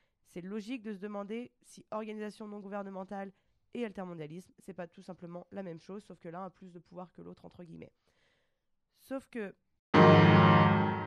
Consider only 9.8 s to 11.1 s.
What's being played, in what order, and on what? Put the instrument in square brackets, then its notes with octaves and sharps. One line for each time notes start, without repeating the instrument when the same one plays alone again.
[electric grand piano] F2 G#2 D#3 F#3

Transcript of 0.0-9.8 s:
c'est logique de se demander si organisation non gouvernementale et altermondialisme, c'est pas tout simplement la même chose, sauf que l'un a plus de pouvoir que l'autre, entre guillemets. Sauf que